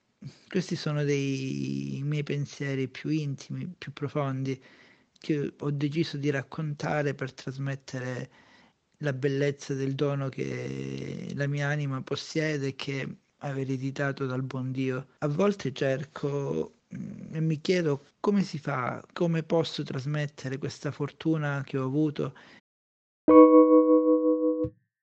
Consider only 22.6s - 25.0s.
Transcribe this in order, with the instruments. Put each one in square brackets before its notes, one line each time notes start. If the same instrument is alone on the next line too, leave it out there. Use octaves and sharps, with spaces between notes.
[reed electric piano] D#4 B4 C#6